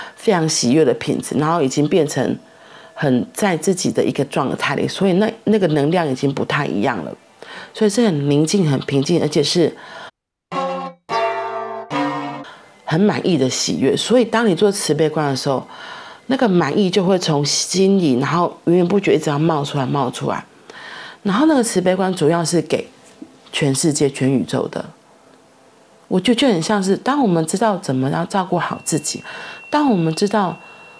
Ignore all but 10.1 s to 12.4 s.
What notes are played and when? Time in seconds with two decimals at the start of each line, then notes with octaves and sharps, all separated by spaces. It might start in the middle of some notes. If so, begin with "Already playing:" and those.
10.52 F3 C4
11.09 A#2 A3 G4
11.90 C#3 A#3 C4